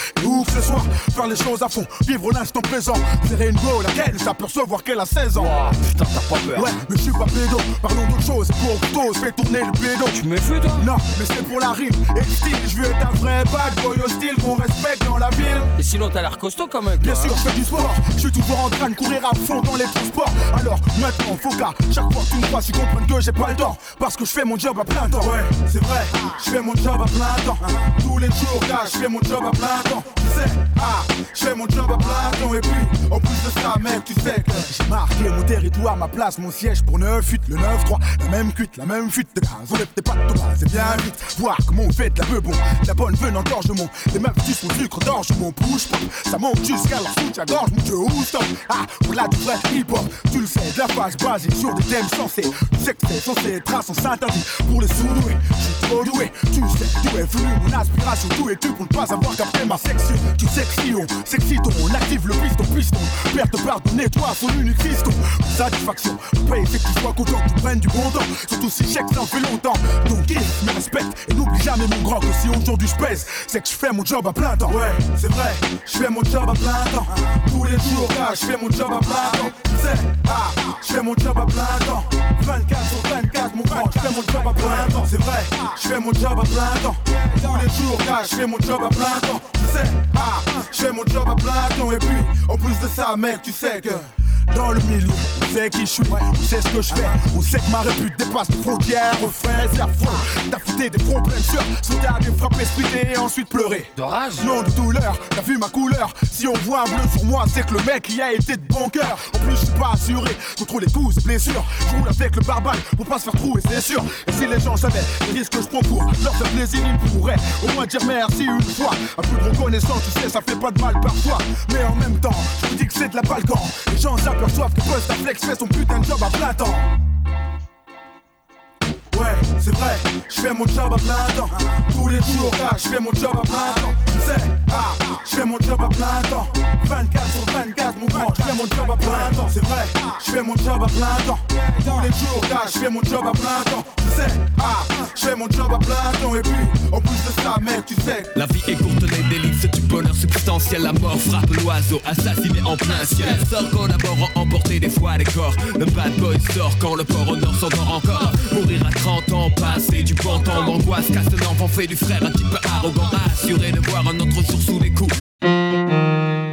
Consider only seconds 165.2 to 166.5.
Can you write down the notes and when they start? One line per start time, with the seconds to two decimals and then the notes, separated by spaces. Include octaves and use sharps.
165.42 F3
165.88 D#3